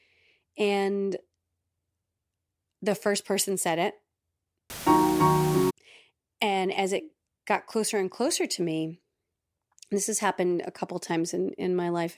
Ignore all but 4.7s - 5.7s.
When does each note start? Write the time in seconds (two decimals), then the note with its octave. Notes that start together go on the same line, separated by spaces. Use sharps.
4.87 D#2 D#3 F#3 A#5 C#6
5.20 D#2 D#3 F#3 A#5 C#6
5.54 C#3 F#3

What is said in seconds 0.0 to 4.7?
And the first person said it.